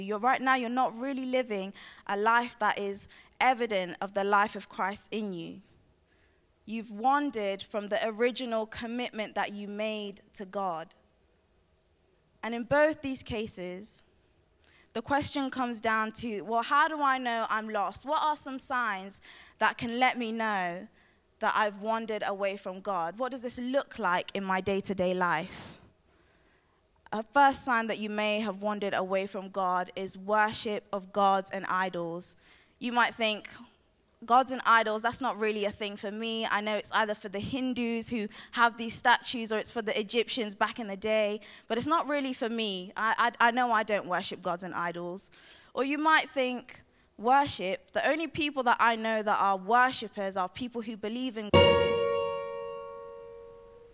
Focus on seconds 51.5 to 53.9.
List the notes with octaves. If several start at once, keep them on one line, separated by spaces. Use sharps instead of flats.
A#4 C#5